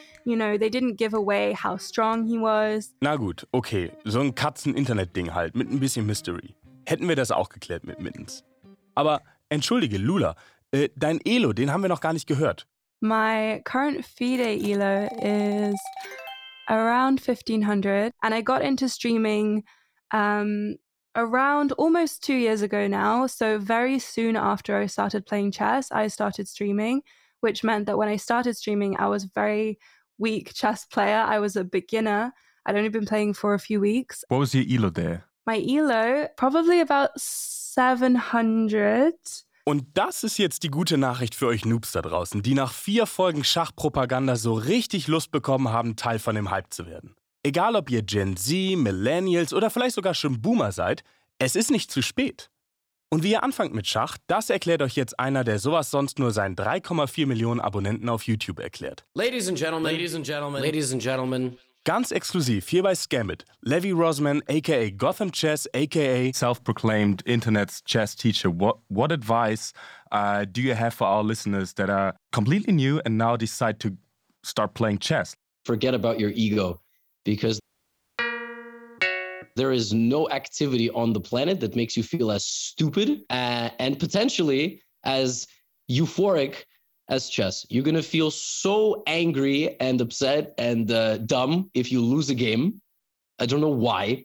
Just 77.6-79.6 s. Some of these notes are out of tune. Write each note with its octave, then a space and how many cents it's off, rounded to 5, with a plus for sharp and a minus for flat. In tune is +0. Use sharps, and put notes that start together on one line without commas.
A#3 +0 A#4 +45
F#4 +0 C#5 +0 E5 +30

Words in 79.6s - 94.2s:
there is no activity on the planet that makes you feel as stupid uh, and potentially as euphoric as chess. You're going to feel so angry and upset and uh, dumb if you lose a game. I don't know why,